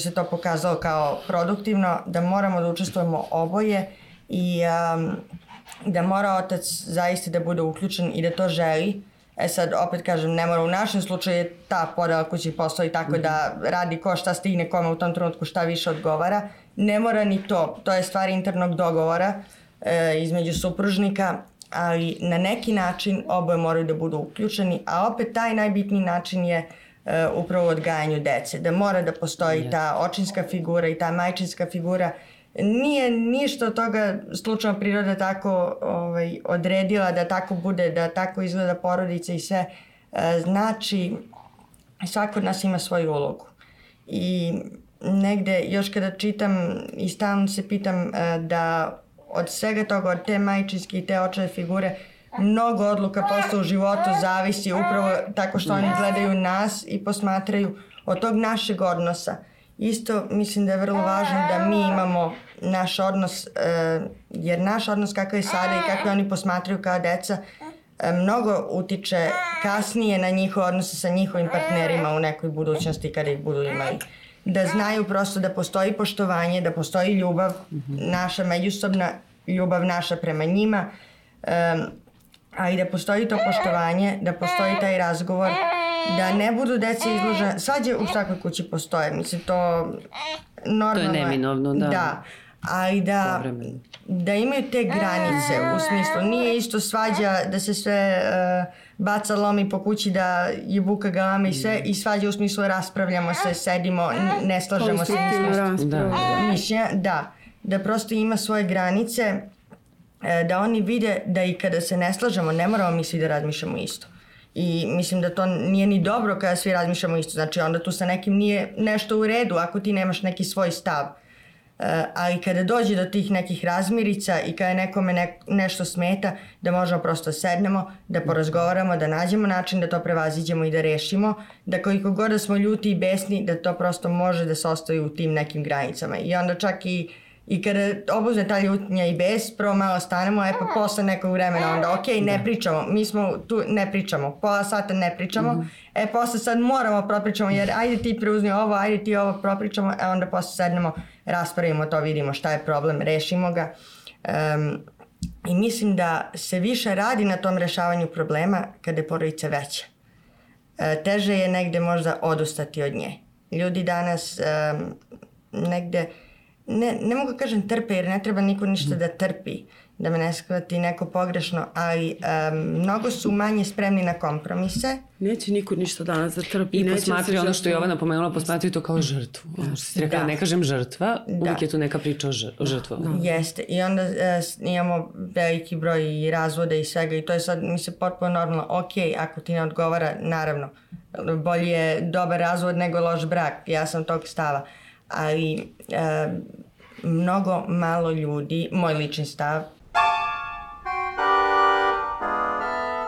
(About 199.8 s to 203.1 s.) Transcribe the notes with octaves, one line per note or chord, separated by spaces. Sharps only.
F5 G#5 A5 C#6 D6
F#4 G5 C6
D4 G4 A#4 B4 F#5 F#6
G#3 B3 D4 F4 G#4
B3 A4 E5 F6